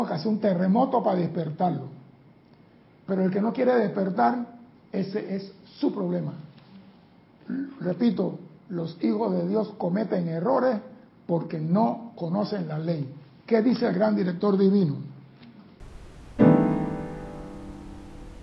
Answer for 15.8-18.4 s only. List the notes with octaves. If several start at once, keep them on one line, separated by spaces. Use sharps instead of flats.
D#3 E3 G3 A3 B3 D4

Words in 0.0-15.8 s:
que hacer un terremoto para despertarlo. Pero el que no quiere despertar, ese es su problema. Repito, los hijos de Dios cometen errores porque no conocen la ley. ¿Qué dice el gran director divino?